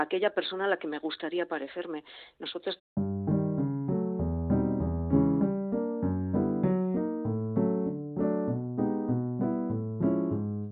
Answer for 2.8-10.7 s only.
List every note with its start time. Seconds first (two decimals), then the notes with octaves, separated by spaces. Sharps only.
2.97 G2
3.27 D#3 G3
3.58 C#3
3.88 F#3 A3
4.19 E2
4.50 B2 G3 C4 D#4
4.80 E2
5.10 C#3 E3 G#3 C#4
5.41 G3
5.72 A#3 D4
6.02 F#2
6.33 D3 G3 B3 E4
6.63 F#3
6.94 A#3 D#4
7.25 A2
7.55 F#3 A3 C#4
7.86 D3
8.16 F#3 A3 D4
8.47 B2
8.77 G#3 B3 D#4 G4
9.08 B2
9.39 G3 B3 E4
9.70 A2
10.00 F3 G#3 C#4 E4
10.31 G#2